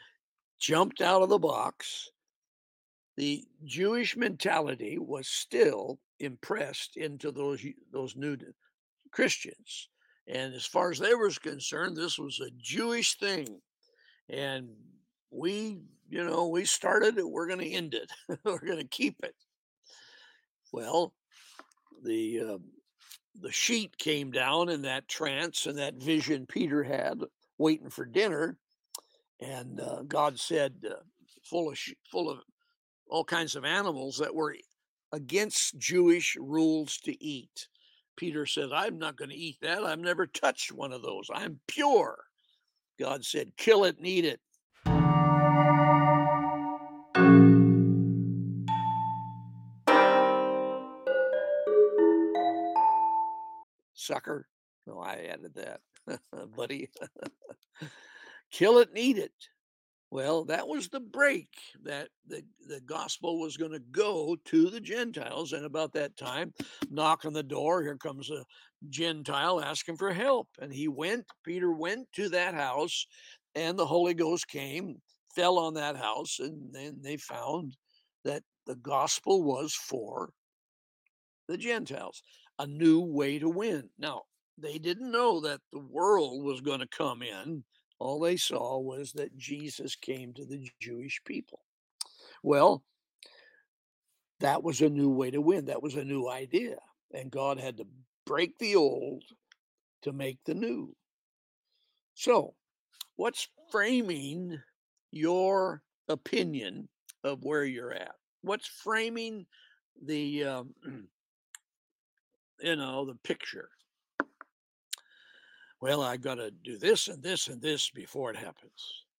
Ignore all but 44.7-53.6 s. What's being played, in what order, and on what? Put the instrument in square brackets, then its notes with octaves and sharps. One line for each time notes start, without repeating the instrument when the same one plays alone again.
[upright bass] E2 D3 [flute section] D4 F#5 A#5
[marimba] A#2 F3 F#3 C#4 F#4 G#4
A5
[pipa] D#3 G3 C4
[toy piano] C5
D5
G#4
E4
F5
A5